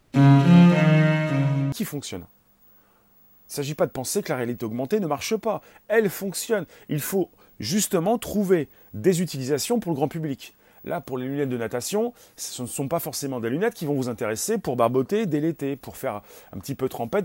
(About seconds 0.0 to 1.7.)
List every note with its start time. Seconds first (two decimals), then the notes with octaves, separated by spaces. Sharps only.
0.15 C#3
0.45 F3
0.74 D#3
1.33 C#3